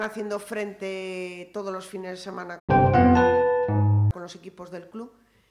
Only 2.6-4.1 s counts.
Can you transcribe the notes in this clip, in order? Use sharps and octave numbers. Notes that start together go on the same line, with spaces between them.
G1 G2 C3 C5 G5
F2 B3 F4 F#5
B4 A5
G#2